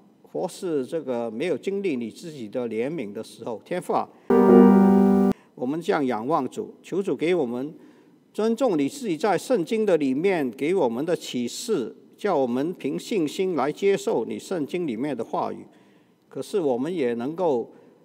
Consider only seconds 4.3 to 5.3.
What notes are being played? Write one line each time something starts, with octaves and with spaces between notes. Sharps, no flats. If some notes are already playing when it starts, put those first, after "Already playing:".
Already playing: G3 B3 G4 A#4
G3 B3 G4 A#4